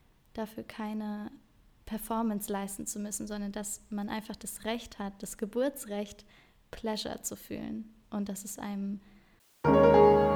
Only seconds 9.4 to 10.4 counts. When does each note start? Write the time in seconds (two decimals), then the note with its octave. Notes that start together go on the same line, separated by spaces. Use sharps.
9.64 D#2 D#3 G#3 C#4 A#4
9.74 C#5
9.83 A#4
9.94 G#4